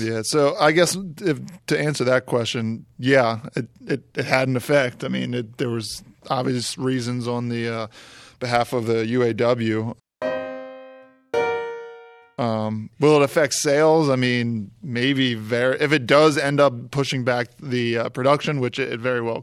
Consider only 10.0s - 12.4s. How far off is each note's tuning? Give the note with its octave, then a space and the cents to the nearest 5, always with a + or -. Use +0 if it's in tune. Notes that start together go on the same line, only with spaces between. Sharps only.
C4 +0 D#5 +15
A#4 +0 D5 +0 F#5 +0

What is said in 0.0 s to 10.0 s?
Yeah, so I guess if, to answer that question, yeah, it, it, it had an effect. I mean, it, there was obvious reasons on the uh, behalf of the UAW.